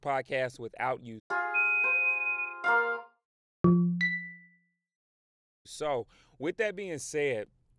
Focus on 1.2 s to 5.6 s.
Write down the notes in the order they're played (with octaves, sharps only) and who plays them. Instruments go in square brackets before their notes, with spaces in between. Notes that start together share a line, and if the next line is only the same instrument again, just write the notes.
[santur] F4 G#4
[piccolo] D#7
[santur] C5
A#3 F4 F5
[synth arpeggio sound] F3
B6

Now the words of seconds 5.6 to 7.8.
So, with that being said,